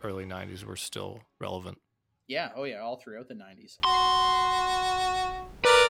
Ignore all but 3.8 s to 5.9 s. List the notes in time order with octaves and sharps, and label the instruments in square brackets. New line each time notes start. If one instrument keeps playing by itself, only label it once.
[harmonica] F#4 [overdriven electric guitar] C6
[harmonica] A#4 D5 [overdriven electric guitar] B4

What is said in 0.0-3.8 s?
early '90s were still relevant. Yeah, oh yeah, all throughout the 90s.